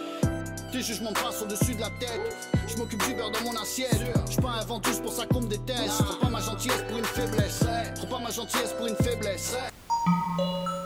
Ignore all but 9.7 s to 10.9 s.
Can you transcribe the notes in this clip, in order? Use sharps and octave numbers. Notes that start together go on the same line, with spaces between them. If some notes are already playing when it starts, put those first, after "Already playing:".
A#5
F3
C#5
E6